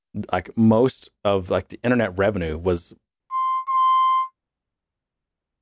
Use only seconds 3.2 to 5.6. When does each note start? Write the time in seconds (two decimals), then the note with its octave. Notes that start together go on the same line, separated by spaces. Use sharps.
3.32 C6
3.69 C6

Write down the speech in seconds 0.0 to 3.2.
like most of like the internet revenue was